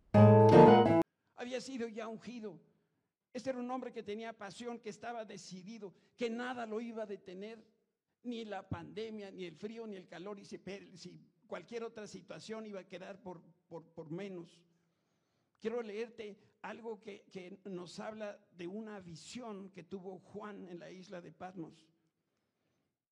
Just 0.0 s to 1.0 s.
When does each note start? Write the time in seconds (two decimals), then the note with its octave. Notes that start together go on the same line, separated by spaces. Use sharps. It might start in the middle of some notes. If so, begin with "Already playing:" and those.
0.14 A2 G#3 G#4 A5
0.51 D3 F3 A#3 D#4 F4 A4
0.65 A#2 G#3 A#4 B4 F#5
0.85 E3 E4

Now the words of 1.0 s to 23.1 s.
Había sido ya ungido. Este era un hombre que tenía pasión, que estaba decidido, que nada lo iba a detener, ni la pandemia, ni el frío, ni el calor, y si, cualquier otra situación iba a quedar por, por, menos. Quiero leerte algo que, que, nos habla de una visión que tuvo Juan en la isla de Patmos.